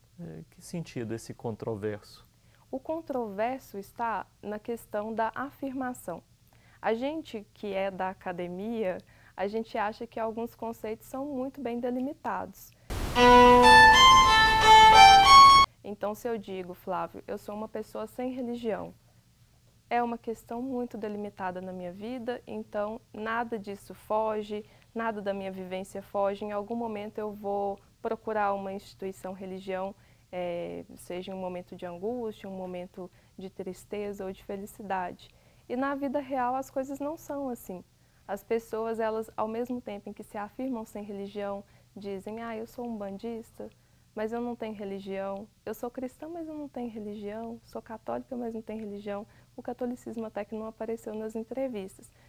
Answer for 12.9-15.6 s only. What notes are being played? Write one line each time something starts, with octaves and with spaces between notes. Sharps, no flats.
B3
A5
C6
A4
A4
G5
C#6